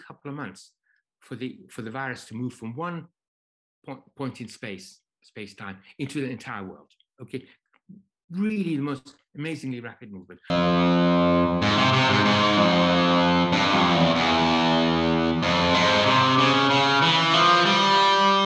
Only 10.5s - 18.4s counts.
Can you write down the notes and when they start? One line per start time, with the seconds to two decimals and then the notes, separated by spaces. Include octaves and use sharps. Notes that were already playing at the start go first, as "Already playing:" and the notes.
Already playing: F2
11.62 G#2
11.77 C3
11.93 C3
12.09 G#2
12.25 G#2
12.57 F2
13.53 G2
13.73 F2
13.94 E2
14.15 E2
15.43 F2
15.74 G#2
16.06 C3
16.38 C#3
16.70 C#3
17.02 E3
17.34 F3
17.66 G3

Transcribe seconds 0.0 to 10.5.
couple of months for the for the virus to move from one point, point in space, space time, into the entire world. Okay, really the most amazingly rapid movement.